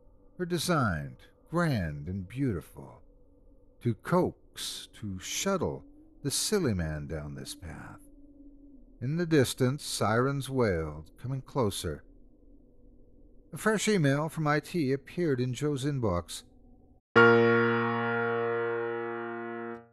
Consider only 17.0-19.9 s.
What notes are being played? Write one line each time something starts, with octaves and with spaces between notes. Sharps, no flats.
A#2 A#4 C#6 F6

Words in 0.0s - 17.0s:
Her designed, grand and beautiful. To coax, to shuttle the silly man down this path. In the distance, sirens wailed, coming closer. A fresh email from IT appeared in Joe's inbox.